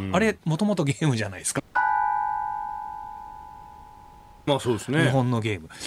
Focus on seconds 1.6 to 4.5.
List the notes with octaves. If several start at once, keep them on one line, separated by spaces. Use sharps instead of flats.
G#5 A5 B5 F#6 G6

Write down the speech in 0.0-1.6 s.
あれ、もともとゲームじゃないですか。